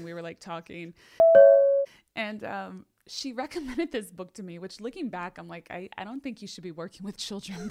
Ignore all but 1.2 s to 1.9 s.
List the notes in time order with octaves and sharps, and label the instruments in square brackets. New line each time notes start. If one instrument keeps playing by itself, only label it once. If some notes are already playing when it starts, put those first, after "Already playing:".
Already playing: [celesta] E5
C#5